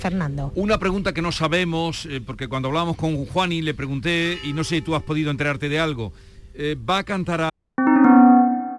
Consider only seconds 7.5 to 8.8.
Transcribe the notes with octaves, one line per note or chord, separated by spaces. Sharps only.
C4
D#4
C#4
B3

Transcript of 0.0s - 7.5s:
Fernando. Una pregunta que no sabemos, eh, porque cuando hablábamos con Juani le pregunté, y no sé si tú has podido enterarte de algo, eh, ¿va a cantar a